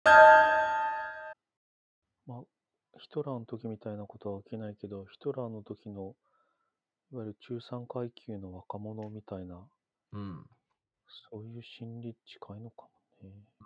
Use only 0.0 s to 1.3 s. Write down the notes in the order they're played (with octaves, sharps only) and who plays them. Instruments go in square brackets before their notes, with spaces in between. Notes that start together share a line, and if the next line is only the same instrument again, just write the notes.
[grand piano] D#5 A5 F6 G6 G#6